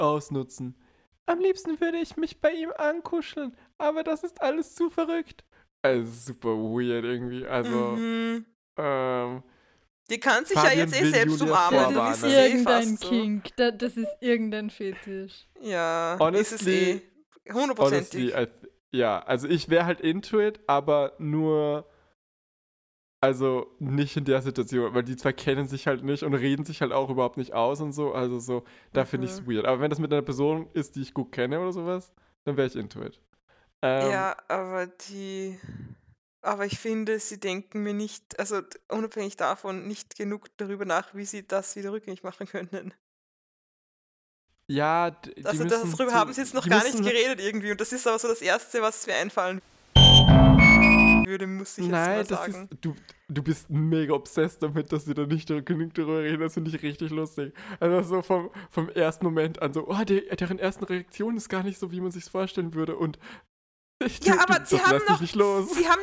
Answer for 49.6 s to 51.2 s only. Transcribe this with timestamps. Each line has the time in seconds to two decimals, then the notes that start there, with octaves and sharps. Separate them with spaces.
49.96 F1 G7
50.27 G1 C2 E5
50.58 A1 C#7
50.82 D#7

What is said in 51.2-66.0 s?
würde, muss ich jetzt Nein, mal das sagen. ist, du, du bist mega obsessed damit, dass sie da nicht genug darüber reden. Das finde ich richtig lustig. Also so vom, vom ersten Moment an so, oh, der, deren ersten Reaktion ist gar nicht so, wie man sich vorstellen würde. Und ich, Ja, aber sie haben noch, sie haben